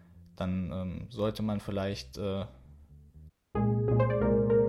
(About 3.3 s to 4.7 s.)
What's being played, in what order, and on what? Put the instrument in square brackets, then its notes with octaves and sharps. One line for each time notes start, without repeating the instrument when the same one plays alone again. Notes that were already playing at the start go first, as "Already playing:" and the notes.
[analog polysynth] C2 A#2 G#3 G#4
C2 A#2 G#3 G#4
C5
D5
C2 A#2 G#3 A#4
A#4